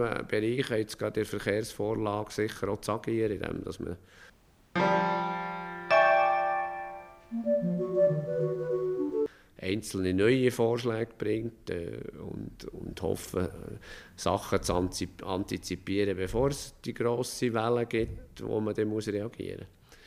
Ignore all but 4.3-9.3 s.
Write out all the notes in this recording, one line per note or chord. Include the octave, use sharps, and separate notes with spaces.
F3 G3
D5 E5 G5 G#5 C#6
A#3
D5
F3
F#4
D5
D#3
B4
F#4
B4
F#4
D4
A4